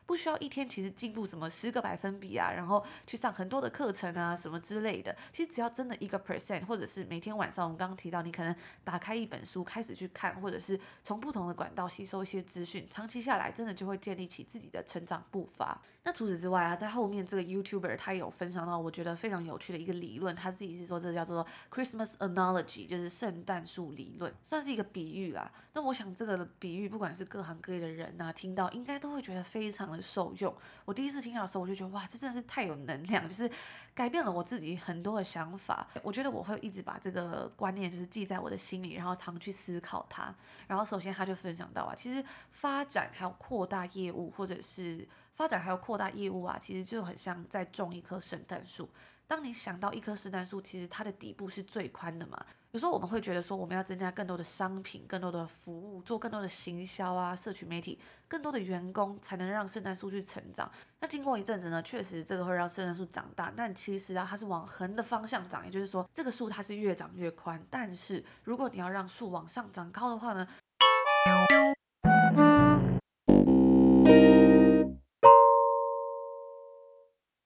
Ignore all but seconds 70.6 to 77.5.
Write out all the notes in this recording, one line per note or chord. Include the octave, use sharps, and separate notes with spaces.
A4 C5 B5 C#6
D5 G#5
F#3
C#4 D#5 B6
E3 G#3 A3 F#5
D4
A1 C3 F#3
G1
C2
D#4 A#4
A#4 C#5 A#5 C6